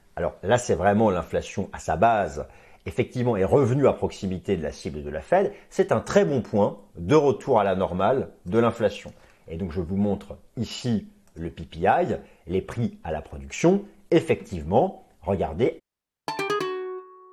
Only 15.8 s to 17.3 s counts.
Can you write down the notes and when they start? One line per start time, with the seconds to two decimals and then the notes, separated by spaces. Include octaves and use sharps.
16.28 A5
16.39 G4
16.50 G#4
16.60 F#4